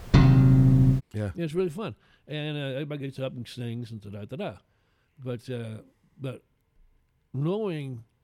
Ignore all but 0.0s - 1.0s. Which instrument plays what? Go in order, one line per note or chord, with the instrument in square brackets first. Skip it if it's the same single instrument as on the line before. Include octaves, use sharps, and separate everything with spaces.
[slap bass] D#1 C3 D#3 F#3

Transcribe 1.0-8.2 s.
Yeah. It's really fun, and uh, everybody gets up and sings and da da da da. But uh, but knowing